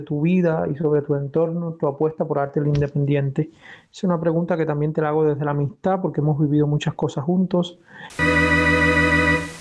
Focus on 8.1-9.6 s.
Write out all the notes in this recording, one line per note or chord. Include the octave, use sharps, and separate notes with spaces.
E2 D4 D#4 B4 B5 D#6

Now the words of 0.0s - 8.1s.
tu vida y sobre tu entorno tu apuesta por arte independiente? Es una pregunta que también te la hago desde la amistad, porque hemos vivido muchas cosas juntos